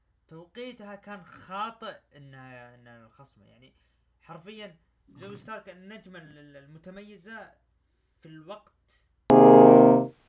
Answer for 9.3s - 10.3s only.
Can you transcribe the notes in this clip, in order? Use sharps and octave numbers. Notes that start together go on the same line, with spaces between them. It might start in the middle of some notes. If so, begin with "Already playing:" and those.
Already playing: C3 D#3 A#3 G#4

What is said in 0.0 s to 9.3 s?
توقيتها كان خاطئ انها ان الخصم. يعني حرفيا زوي ستارك النجمة المتميزة في الوقت